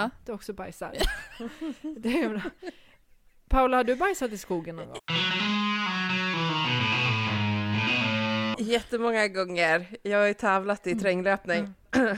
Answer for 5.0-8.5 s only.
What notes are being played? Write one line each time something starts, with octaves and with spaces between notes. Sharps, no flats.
E3
F#3
F#3
G#3
F#3
F#3
E3
D#3
B2
A2
B2
A2
G#2
A2
B2
A2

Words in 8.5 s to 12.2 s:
Jättemånga gånger. Jag har ju tävlat i terränglöpning.